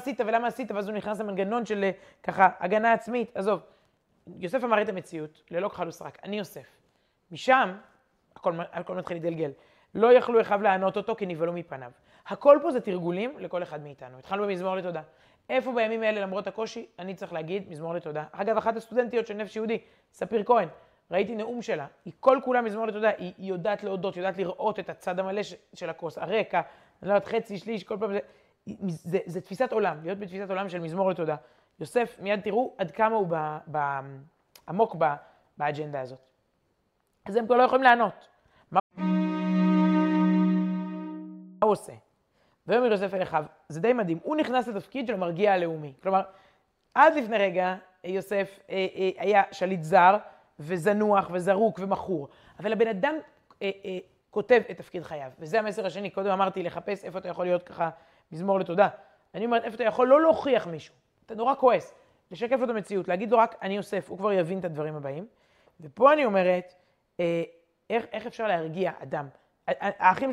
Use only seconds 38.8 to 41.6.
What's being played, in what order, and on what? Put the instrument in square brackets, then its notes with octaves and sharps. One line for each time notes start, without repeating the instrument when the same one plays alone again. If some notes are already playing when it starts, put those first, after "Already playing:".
[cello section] F#3 D#4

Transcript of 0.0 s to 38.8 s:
עשית ולמה עשית? ואז הוא נכנס למנגנון של אה, ככה הגנה עצמית, עזוב. יוסף אמר את המציאות, ללא כחל וסרק, אני יוסף. משם, הכל, הכל מתחיל להתגלגל. לא יכלו אחיו לענות אותו כי נבהלו מפניו. הכל פה זה תרגולים לכל אחד מאיתנו. התחלנו במזמור לתודה. איפה בימים האלה, למרות הקושי, אני צריך להגיד מזמור לתודה. אגב, אחת הסטודנטיות של נפש יהודי, ספיר כהן, ראיתי נאום שלה, היא כל כולה מזמור לתודה, היא, יודעת להודות, יודעת לראות את הצד המלא של הכוס, הרקע, אני לא יודעת, חצי, שליש, כל פעם זה, זה, זה, זה תפיסת עולם, להיות בתפיסת עולם של מזמור לתודה. יוסף, מיד תראו עד כמה הוא ב, ב, עמוק ב, באג'נדה הזאת. אז הם כבר לא יכולים לענות. מה